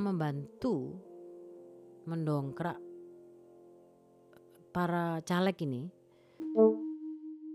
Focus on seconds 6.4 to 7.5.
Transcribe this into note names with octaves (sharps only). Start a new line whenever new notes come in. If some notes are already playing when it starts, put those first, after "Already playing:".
Already playing: D#4
A3